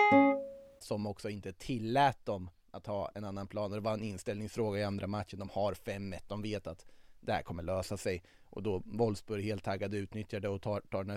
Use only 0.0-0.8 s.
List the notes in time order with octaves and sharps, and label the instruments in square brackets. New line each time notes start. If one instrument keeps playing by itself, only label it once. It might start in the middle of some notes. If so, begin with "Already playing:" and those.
Already playing: [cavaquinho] G#4
[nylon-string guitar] C#4